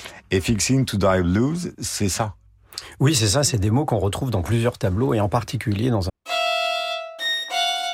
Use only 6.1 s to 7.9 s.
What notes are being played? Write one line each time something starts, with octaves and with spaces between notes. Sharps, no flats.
E5 F5
A#6
F5 F#5